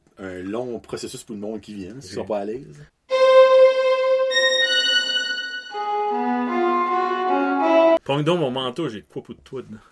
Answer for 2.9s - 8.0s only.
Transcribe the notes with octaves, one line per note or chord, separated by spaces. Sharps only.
C5
C5
A#6
F#6
G#4
B3
F4
F#4
C#4
E4